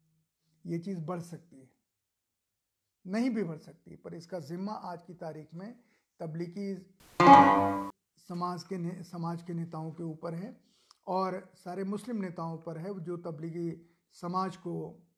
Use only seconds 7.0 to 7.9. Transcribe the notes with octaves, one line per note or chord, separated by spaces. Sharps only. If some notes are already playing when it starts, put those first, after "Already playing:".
F3
C#4
G2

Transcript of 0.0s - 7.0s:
ये चीज़ बढ़ सकती है। नहीं भी बढ़ सकती पर इसका जिम्मा आज की तारीख में तबलीगी